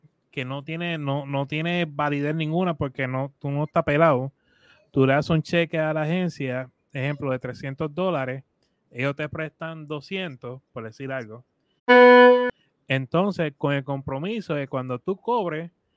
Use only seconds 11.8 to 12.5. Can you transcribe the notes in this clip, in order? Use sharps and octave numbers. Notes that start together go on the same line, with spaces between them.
B3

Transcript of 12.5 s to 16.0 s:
Entonces, con el compromiso de cuando tú cobres,